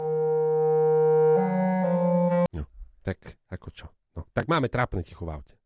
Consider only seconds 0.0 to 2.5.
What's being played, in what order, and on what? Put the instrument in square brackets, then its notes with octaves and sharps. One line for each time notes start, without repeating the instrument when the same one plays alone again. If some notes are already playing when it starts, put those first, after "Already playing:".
Already playing: [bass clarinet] D#3
F#3
F3
F3